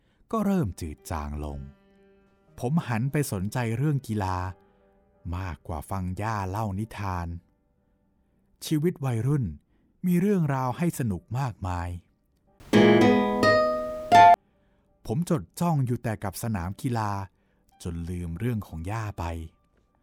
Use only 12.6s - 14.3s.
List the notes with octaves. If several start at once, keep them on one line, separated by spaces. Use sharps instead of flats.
A#2 E3 G#3
G#3 B3
D#5
F5 A5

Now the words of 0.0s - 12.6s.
ก็เริ่มจืดจางลงผมหันไปสนใจเรื่องกีฬามากกว่าฟังย่าเล่านิทานชีวิตวัยรุ่นมีเรื่องราวให้สนุกมากมาย